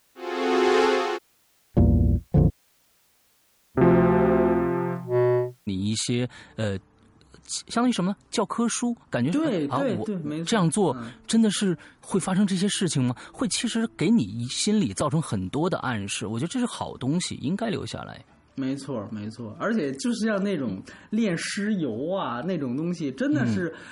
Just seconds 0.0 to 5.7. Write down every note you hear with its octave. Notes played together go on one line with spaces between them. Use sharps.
C4 F4 F#4 G#4 A4
A#1 E2 G2 A#2
A1 E2 D3 F3
D2 C3 F3
B2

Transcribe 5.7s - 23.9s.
你一些呃，相当于什么教科书？感觉对啊，我这样做真的是会发生这些事情吗？会其实给你心里造成很多的暗示。我觉得这是好东西，应该留下来。没错，没错。而且就是像那种炼尸油啊，那种东西，真的是